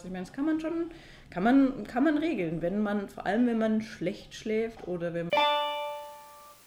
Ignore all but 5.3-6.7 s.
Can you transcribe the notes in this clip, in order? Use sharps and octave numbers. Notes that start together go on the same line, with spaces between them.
D5 A5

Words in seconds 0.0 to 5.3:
Ich meine, das kann man schon kann man, kann man regeln, wenn man, vor allem wenn man schlecht schläft oder wenn